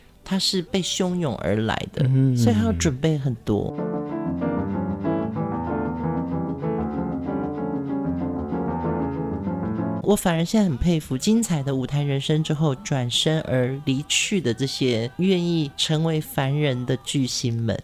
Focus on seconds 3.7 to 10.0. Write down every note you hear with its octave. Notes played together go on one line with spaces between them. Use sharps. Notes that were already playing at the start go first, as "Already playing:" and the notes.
Already playing: D3
F3 A3 D4
D3
A3 E4
F2
C#3 E3 A#3 D4
G2
F3 C#4
G2
E3 A3 C#4 E4
A2
E3 G3
E2
D3 A3 D4 F4
E2
E3 A#3
F2
E3 G3
C#3
E3 A3
D2
C#3 F3
F2
D3 G3 C#4 F4
D3
F3 A3 C#4
C#3
G3 C#4
F2
D3 F3
D2
C#3 F3 A#3 C#4
E2
E3 A3 D4 F4
C#3
E3 A3
G2
F3 C#4
A2
F3 C#4 E4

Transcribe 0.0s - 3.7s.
他是被汹涌而来的，嗯、所以他要准备很多。